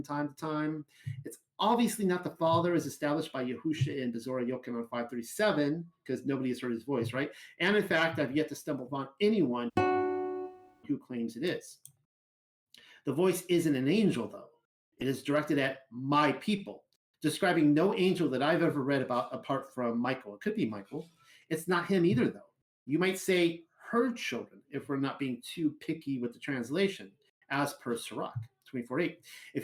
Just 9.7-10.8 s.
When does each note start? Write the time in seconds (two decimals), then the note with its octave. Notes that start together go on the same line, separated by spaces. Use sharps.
9.77 D4 F#4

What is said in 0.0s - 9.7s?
time to time. It's obviously not the Father as established by Yahusha in Bezorah Yochanan 537, because nobody has heard his voice, right? And in fact, I've yet to stumble upon anyone